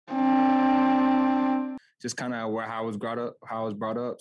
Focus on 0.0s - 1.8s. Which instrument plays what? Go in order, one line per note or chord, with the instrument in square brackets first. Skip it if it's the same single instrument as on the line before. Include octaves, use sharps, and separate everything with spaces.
[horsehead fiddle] C4 D4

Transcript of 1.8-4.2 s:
just kind of where how I was brought up, how I was brought up.